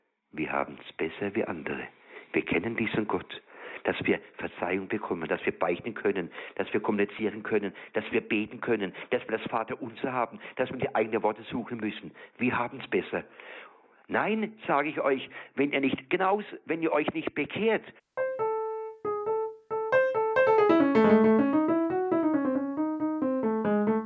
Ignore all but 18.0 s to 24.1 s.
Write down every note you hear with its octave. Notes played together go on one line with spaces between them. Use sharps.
C5
A4
G#4
A4
A4
C5
A4
C5
A4
G#4
E4
C#4
A3
G#3
A3
A3
C#4
D#4
E4
F#4
E4
D#4
C#4
C4
C#4
D#4
D#4
C4
A3
G#3
A3